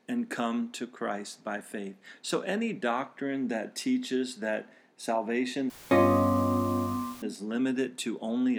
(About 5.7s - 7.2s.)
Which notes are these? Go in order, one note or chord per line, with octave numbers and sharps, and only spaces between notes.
G2 B3 C#4 F4 D#5 C6 D6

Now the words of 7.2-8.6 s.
is limited to only